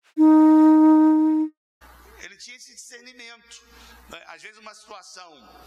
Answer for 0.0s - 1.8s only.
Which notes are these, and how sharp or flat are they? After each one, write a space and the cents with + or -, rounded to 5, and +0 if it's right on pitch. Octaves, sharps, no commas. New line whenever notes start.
D#4 +0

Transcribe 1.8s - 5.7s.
Ele tinha esse discernimento. Né? Às vezes, uma situação